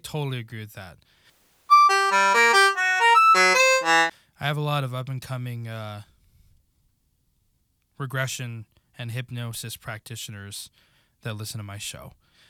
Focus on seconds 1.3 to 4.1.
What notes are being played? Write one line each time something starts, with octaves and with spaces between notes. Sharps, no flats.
D6
G4
G3
A#3
G4
F#4
A#4
E6
F#3
C5
E3